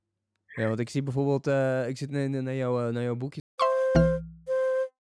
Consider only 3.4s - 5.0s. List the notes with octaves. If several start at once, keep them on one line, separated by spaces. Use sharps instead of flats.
C5 E5 C6 C#6
B1 E3 F6
C5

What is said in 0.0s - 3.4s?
Ja, want ik zie bijvoorbeeld, eh, ik zit naar, naar, jou, eh, naar jouw boekje